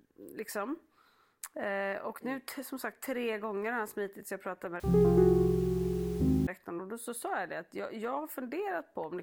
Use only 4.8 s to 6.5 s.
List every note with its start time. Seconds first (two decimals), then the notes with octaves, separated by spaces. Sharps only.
4.83 C2 C3 F3 G4
4.94 G#4
5.04 F4 G4
5.17 F#4 G#4
6.19 D#2 D#3 G#3 C4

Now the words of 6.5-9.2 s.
rektorn och då så sa jag det att jag, jag har funderat på om det